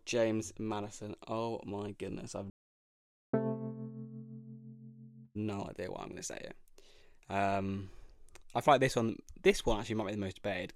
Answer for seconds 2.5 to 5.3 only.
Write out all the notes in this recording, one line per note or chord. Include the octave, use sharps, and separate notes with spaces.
C3 A3